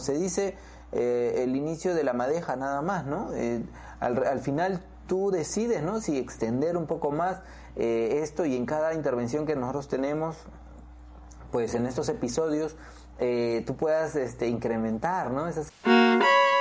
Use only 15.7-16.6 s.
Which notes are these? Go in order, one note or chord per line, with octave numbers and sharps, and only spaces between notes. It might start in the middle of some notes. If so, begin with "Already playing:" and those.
A#3 F#4
C#5 B5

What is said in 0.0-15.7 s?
se dice, eh, el inicio de la madeja nada más, ¿no? Eh, al, al, final tú decides, ¿no? Si extender un poco más esto y en cada intervención que nosotros tenemos, pues en estos episodios, eh, tú puedas este, incrementar ¿no? esas